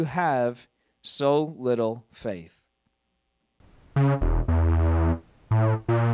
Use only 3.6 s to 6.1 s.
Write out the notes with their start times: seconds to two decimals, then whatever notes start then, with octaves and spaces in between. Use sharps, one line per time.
3.96 C#3
4.21 E1
4.48 E2
5.51 A2
5.89 A#2